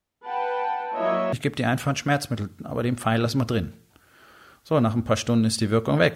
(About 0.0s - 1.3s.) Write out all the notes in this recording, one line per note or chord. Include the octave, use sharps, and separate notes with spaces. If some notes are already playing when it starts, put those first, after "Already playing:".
B4 F#5 G5 A5
F#3 A#3 E4 C#5 D#5 E5